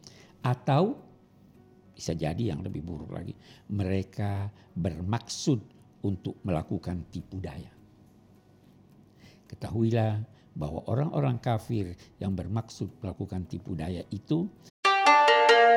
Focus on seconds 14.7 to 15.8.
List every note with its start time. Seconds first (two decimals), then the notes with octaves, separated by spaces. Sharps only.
14.85 G4
15.06 D4
15.28 A#3
15.49 A#3